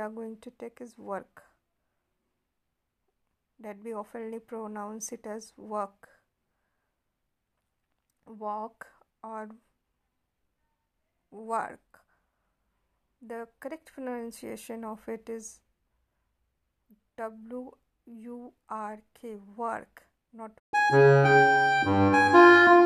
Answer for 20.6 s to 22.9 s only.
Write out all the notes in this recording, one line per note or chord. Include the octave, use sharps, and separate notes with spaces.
G#5
C#3
G5
G2
G#5
F4